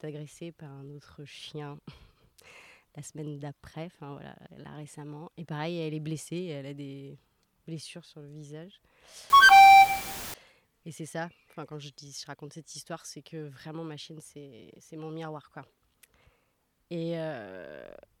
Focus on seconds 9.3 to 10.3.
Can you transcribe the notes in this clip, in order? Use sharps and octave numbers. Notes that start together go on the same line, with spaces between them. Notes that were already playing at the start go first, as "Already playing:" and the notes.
C#6
G6
G5